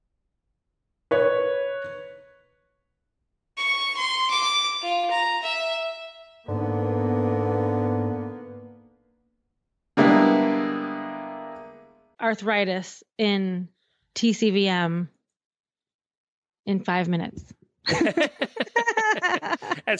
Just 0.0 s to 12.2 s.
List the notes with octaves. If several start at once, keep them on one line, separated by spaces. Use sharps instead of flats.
B4 C#5
C#6
C6
D6
F4
A#5
E5
G#2 D3 A#3 B3
D3 G3 G#3 A#3 B3 E4